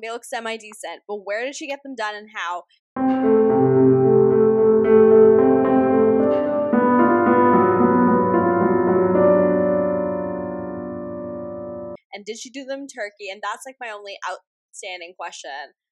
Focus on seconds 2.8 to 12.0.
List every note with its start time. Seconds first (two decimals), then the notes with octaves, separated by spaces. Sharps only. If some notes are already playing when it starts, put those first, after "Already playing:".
2.96 C4
3.23 A3
3.50 C3
3.76 C3
4.04 A3
4.31 A3
4.58 A3
4.84 A3
5.11 A3
5.38 C4
5.65 C4
5.91 A3
6.19 D4
6.46 D4
6.73 B3
6.99 F4
7.26 B3
7.53 F#3
7.80 B3
8.07 B3
8.34 F4
8.61 F#3
8.87 F#3
9.15 D4